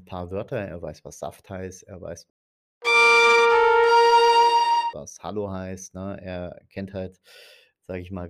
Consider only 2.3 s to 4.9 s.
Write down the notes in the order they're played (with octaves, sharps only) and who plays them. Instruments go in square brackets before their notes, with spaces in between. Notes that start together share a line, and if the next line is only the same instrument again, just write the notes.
[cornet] A#4 [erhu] D6
[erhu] A4
A#5